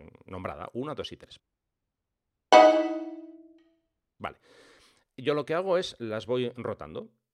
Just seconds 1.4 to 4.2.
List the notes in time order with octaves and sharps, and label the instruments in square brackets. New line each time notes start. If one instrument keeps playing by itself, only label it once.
[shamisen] D#4 E4 F#5